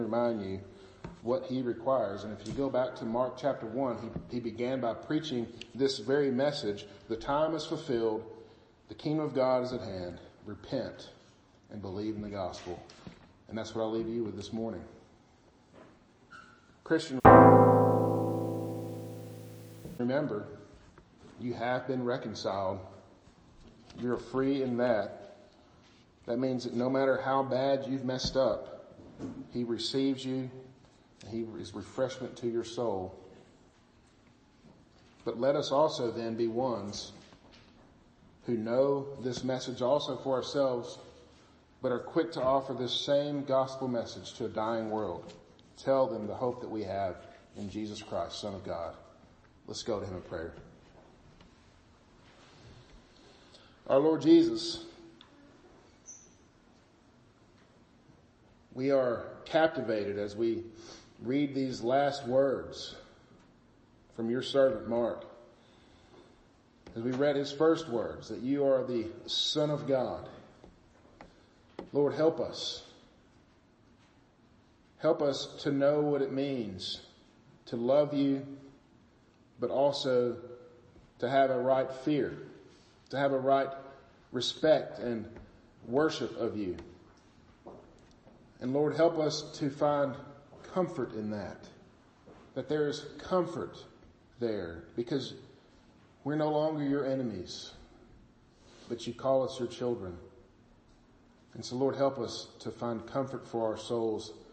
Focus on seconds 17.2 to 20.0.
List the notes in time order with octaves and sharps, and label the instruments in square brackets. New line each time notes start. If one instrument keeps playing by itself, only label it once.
[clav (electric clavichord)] A2 E3 G3 A3 B3 C4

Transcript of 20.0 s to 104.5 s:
remember, you have been reconciled. You're free in that. That means that no matter how bad you've messed up, He receives you. He is refreshment to your soul. But let us also then be ones who know this message also for ourselves, but are quick to offer this same gospel message to a dying world. Tell them the hope that we have in Jesus Christ, Son of God. Let's go to him in prayer. Our Lord Jesus, we are captivated as we read these last words from your servant Mark. As we read his first words, that you are the Son of God. Lord, help us. Help us to know what it means to love you but also to have a right fear, to have a right respect and worship of you. And Lord, help us to find comfort in that, that there is comfort there because we're no longer your enemies, but you call us your children. And so Lord, help us to find comfort for our souls,